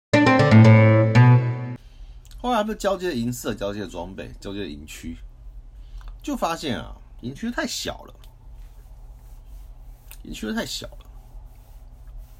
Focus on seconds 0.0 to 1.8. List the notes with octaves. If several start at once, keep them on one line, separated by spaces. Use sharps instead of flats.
D4
C4
D3
A2
A2
B2